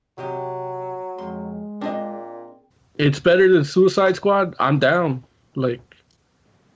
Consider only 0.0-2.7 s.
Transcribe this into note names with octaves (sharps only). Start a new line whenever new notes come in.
C3 F#3 G4 D#5
F2 G#3 C6
A#2 C4 D4 G#4 D#5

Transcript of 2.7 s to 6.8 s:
it's better than suicide squad i'm down like